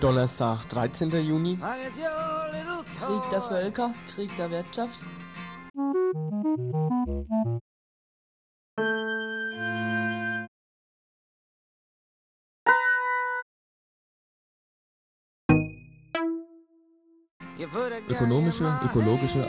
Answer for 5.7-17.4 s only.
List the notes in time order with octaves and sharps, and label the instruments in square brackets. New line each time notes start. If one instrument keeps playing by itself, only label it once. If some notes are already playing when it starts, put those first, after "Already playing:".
[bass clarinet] C#4
F#4
D#3
G#3
D#4
B2
D#3
B3
C#2
A3
A#2
[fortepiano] A3 [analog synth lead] G6
[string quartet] A2 F4
[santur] B4 A#5
[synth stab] G#1 B2 D#3 D#7
E4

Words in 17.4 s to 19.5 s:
Ökonomische, ökologische.